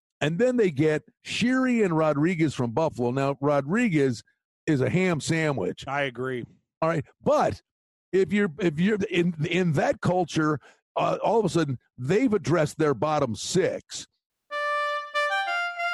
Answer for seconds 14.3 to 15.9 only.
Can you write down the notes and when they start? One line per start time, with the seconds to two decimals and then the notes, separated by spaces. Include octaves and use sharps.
14.52 D5
15.15 D5
15.31 G5
15.47 F5
15.78 F5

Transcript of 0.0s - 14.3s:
and then they get Sheary and Rodrigues from Buffalo. Now, Rodrigues is a ham sandwich. I agree. All right. But if you're if you're in in that culture, uh, all of a sudden they've addressed their bottom six.